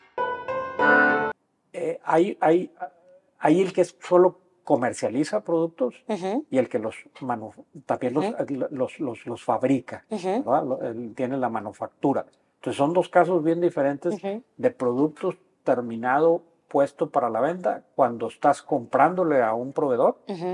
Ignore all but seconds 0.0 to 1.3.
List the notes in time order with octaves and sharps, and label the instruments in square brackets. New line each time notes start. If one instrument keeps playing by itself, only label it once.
[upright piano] B4
C5
[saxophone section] D3 A3 C4 [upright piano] B4
[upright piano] A4